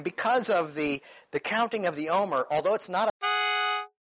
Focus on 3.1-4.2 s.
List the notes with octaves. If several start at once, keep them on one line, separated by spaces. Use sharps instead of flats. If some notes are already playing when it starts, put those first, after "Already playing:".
G#4 F#5